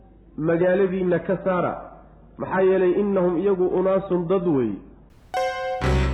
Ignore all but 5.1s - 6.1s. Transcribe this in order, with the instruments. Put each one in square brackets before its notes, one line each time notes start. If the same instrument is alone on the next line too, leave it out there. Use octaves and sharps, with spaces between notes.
[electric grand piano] C5 F#5
[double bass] C2 [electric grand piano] G2 C3 F#3